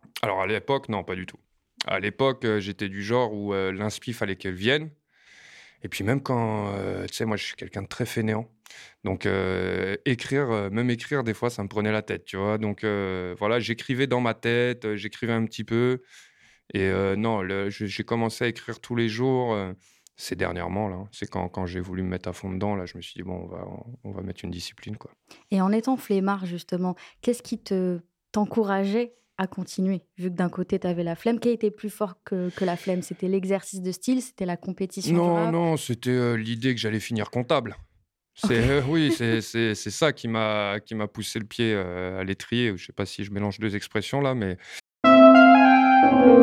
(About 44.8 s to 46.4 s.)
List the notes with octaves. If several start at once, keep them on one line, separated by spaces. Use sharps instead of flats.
C4 E5
F5
G#5
G5
C#4
C4
B3
A#3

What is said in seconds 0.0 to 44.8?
Alors à l'époque, non, pas du tout. À l'époque, euh, j'étais du genre où l'inspi fallait qu'elle vienne. Et puis même quand, tu sais, moi je suis quelqu'un de très fainéant. Donc écrire, même écrire, des fois, ça me prenait la tête, tu vois. Donc voilà, j'écrivais dans ma tête, j'écrivais un petit peu. Et non, j'ai commencé à écrire tous les jours c'est dernièrement, là. C'est quand, quand j'ai voulu me mettre à fond dedans, là, je me suis dit, bon, on va, on va mettre une discipline, quoi. Et en étant flemmard, justement, qu'est-ce qui te t'encourageait à continuer Vu que d'un côté, tu avais la flemme, qui était plus fort que, que la flemme? C'était l'exercice de style? C'était la compétition Non, non, c'était euh, l'idée que j'allais finir comptable. C'est euh, oui, c'est ça qui m'a qui m'a poussé le pied euh, à l'étrier. Je sais pas si je mélange deux expressions là, mais